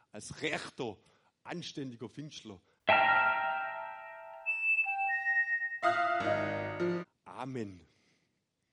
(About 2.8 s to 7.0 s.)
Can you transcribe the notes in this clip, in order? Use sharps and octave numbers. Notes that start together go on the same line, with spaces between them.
E5 G5 A5 A#5 F6
E7
G5
A#6
E5 F5 D#6 F6 F#6
G#1 D#4
F3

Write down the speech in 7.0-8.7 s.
Amen.